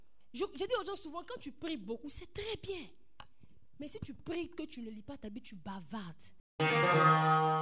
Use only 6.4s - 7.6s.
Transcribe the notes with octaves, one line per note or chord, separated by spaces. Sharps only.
D#3
A#3
F3
D#3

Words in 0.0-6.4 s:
je, je dis aux gens souvent, quand tu pries beaucoup, c'est très bien. Mais si tu pries que tu ne lis pas ta Bible, tu bavardes